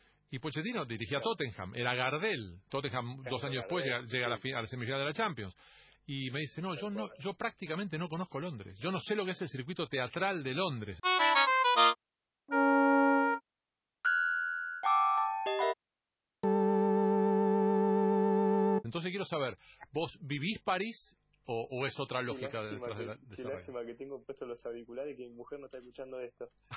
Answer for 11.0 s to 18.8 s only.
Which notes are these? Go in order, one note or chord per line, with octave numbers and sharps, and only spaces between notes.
F#4
D4 E4
C#4 D#4 C#5
C5
B4
A#3 F4 D#5
C#4 A#4
F6 F#6 G#6
F#5 G5 A5 D6 E6
G5 A5
G4 D#5
A#4 E5 F#5 B5
G3 A4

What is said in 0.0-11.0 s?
Y Pochettino dirigía a Tottenham, era Gardel. Tottenham dos años después llega, a, la, a la semifinal de la Champions. Y me dice, no, yo no, yo prácticamente no conozco Londres. Yo no sé lo que es el circuito teatral de Londres.